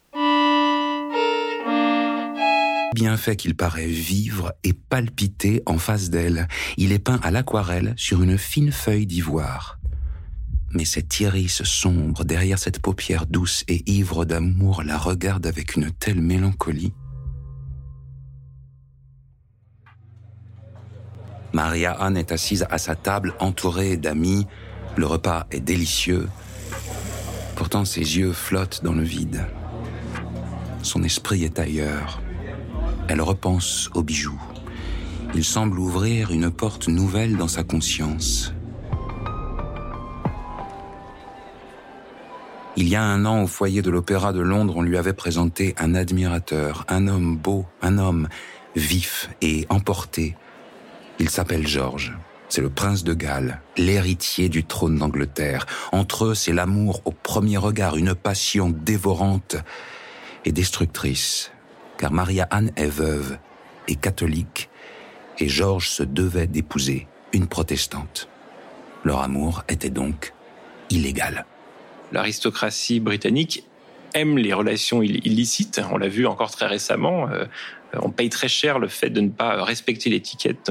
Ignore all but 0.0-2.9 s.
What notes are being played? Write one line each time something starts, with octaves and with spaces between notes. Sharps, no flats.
D4 B5
A4 A#4
A#3 D4
E5 G#5